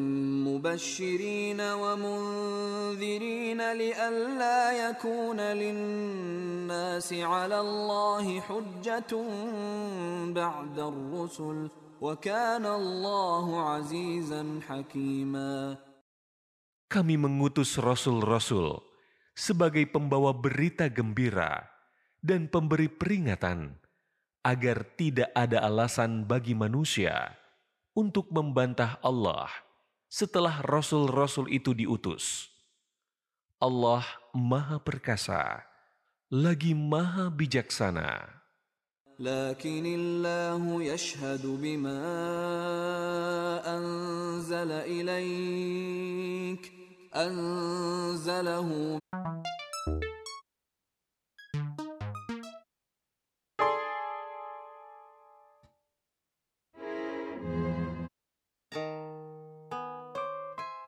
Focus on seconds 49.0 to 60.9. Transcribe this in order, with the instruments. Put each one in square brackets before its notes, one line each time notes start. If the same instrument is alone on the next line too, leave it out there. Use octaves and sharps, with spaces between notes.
[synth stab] F#3
E3
F5
D5
E6
D#2
A4
C#6
[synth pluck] G#6
D3
D#4
G#2
D#6
A#3
E5
[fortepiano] G#4 A4 D5 A5 C6
[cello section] C#4 E4 G#4 A#4 C5
E2 G#2 E3 F3 G#4 C5
[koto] D#3 A5 A#5
[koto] B3 [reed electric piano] G#5
[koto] C5 [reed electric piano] C#5 D6
[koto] E5 G#5 [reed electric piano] C6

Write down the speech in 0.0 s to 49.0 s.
مبشرين ومنذرين لئلا يكون للناس على الله حجة بعد الرسل kami mengutus rasul-rasul sebagai pembawa berita gembira dan pemberi peringatan agar tidak ada alasan bagi manusia untuk membantah Allah setelah rasul-rasul itu diutus. Allah Maha Perkasa, lagi Maha Bijaksana. لكن الله يشهد بما أنزل إليك أنزله